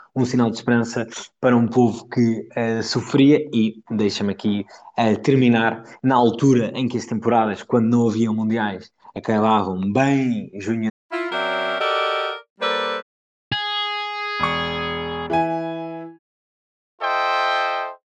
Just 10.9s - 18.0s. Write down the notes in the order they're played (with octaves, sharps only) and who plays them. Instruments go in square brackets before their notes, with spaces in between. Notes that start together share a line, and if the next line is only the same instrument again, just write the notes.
[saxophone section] E4 F4
F#3 C4 C#4 A#4 D5 E5
F#4 G4 A4 A#4 D5 D#5
G3 A#3 A4 B4 C5 D5
[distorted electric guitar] G#4
[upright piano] E1 C#6
E3 E4 G#5
[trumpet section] F4 A4 C5 D#5 E5 G5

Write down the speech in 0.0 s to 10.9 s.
um sinal de esperança para um povo que uh, sofria e deixa-me aqui uh, terminar na altura em que as temporadas, quando não havia mundiais, acabavam bem junho